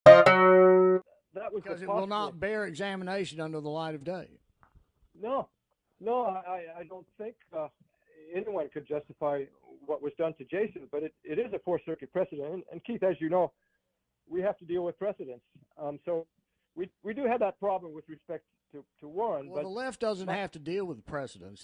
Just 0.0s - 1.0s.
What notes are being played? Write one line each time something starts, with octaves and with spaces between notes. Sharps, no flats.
F3 F4 D#5
F#3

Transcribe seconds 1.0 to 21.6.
that was because it will not bear examination under the light of day. No, no, I, I don't think uh, anyone could justify what was done to Jason, but it, it is a Fourth Circuit precedent. And, and Keith, as you know, we have to deal with precedents. Um, so we, we do have that problem with respect to, to Warren. Well, but, the left doesn't have to deal with precedents.